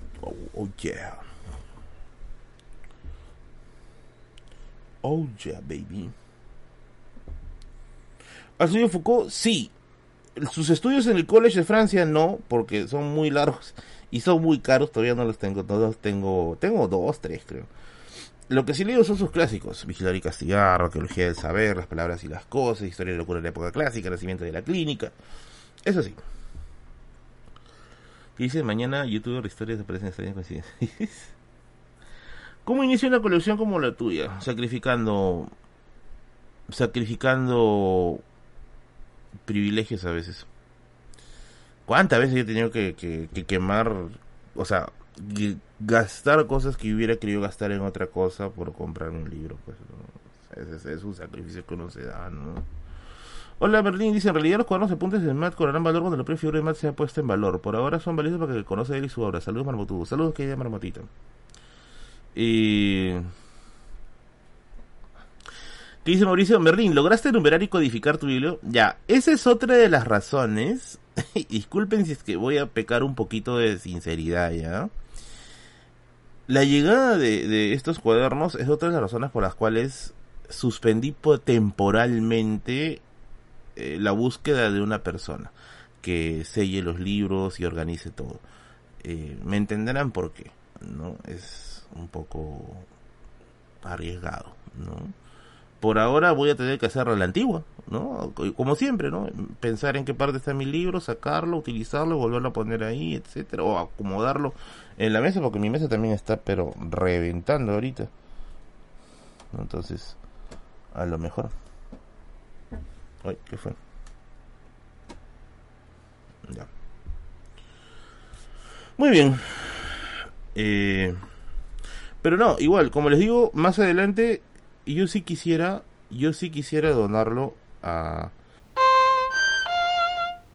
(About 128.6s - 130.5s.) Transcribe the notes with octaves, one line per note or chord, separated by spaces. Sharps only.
C5
G6
F5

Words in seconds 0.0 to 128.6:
Oh, oh, yeah. Oh yeah, baby. ¿Has Foucault? Sí. Sus estudios en el College de Francia no, porque son muy largos y son muy caros. Todavía no los tengo. Todos tengo, tengo dos, tres creo. Lo que sí leo son sus clásicos: Vigilar y castigar, Arqueología del saber, Las palabras y las cosas, Historia de locura de la época clásica, Nacimiento de la clínica. Eso sí. ¿Qué dice mañana youtuber historias aparecen extrañas coincidencias. ¿Cómo inicia una colección como la tuya? Sacrificando. Sacrificando. Privilegios a veces. ¿Cuántas veces he tenido que, que, quemar? O sea, gastar cosas que hubiera querido gastar en otra cosa por comprar un libro. Pues, es, es un sacrificio que uno se da, ¿no? Hola Berlín, dice, en realidad los cuadernos de apuntes de Matt cobrarán valor cuando la propia figura de Matt sea puesta en valor. Por ahora son valiosos para que conoce él y su obra. Saludos Marmotudo. Saludos que Marmotita. Y... ¿Qué dice Mauricio? Merlín, ¿lograste enumerar y codificar tu libro? Ya, esa es otra de las razones. Disculpen si es que voy a pecar un poquito de sinceridad, ¿ya? La llegada de, de estos cuadernos es otra de las razones por las cuales suspendí temporalmente eh, la búsqueda de una persona que selle los libros y organice todo. Eh, me entenderán por qué, ¿no? Es un poco arriesgado, ¿no? Por ahora voy a tener que hacer la antigua, ¿no? Como siempre, ¿no? Pensar en qué parte está mi libro, sacarlo, utilizarlo, volverlo a poner ahí, etcétera, o acomodarlo en la mesa, porque mi mesa también está, pero reventando ahorita. Entonces, a lo mejor. Ay, ¿qué fue? Ya. Muy bien. Eh, pero no, igual, como les digo, más adelante yo sí quisiera, yo sí quisiera donarlo a